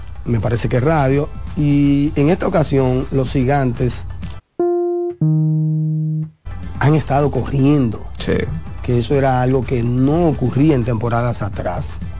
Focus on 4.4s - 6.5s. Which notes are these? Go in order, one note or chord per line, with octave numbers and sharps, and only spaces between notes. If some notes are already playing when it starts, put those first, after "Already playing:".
F4
D#3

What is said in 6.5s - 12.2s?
han estado corriendo Sí. que eso era algo que no ocurría en temporadas atrás.